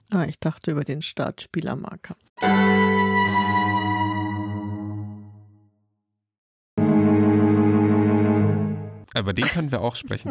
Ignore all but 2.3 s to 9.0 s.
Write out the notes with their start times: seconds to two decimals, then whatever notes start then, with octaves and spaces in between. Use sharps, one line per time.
2.42 G2 A4 F#5 B5
3.24 G#2
6.78 G#2 D#3 G#3 A3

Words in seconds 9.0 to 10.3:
Über den können wir auch sprechen.